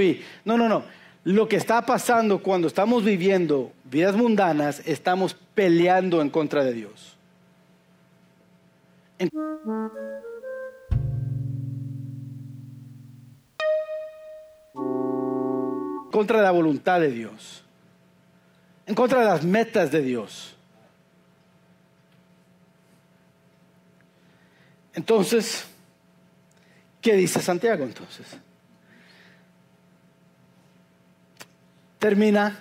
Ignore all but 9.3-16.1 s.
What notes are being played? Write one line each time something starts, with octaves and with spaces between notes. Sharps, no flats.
D#4
A3
C#5
A#4
C5
A#2 C#3
D#5
C3 D4 F#4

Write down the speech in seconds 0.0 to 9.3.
y no, no, no. Lo que está pasando cuando estamos viviendo vidas mundanas, estamos peleando en contra de Dios. En